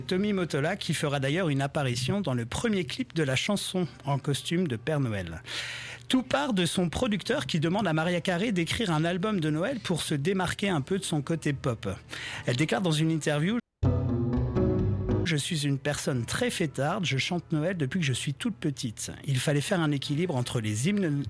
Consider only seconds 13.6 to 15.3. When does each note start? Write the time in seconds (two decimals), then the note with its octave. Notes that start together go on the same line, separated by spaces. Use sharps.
13.83 F#2 C3 B3
14.09 A#2
14.33 C2 B2
14.55 D1 C2 G#2 F#3
14.79 G1
15.09 G#2 B2